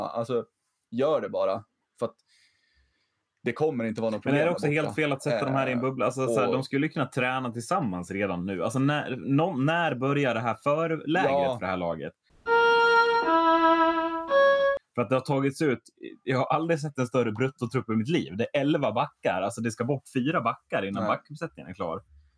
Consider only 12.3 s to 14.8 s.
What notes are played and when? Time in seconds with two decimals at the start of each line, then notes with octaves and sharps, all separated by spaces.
12.49 A#4 F6
13.25 E4
14.30 C#5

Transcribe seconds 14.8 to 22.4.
För att det har tagits ut, jag har aldrig sett en större bruttotrupp i mitt liv. Det är elva backar. Alltså det ska bort fyra backar innan backuppsättningen är klar.